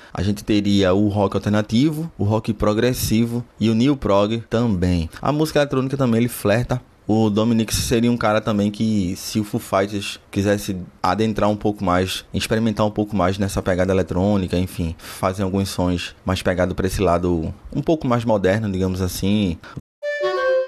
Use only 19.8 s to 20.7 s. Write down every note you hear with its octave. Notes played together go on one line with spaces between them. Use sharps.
D5
F#4
C5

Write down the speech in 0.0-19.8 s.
a gente teria o rock alternativo, o rock progressivo e o new prog também. A música eletrônica também ele flerta o Dominic seria um cara também que, se o Foo Fighters quisesse adentrar um pouco mais, experimentar um pouco mais nessa pegada eletrônica, enfim, fazer alguns sons mais pegados para esse lado um pouco mais moderno, digamos assim, o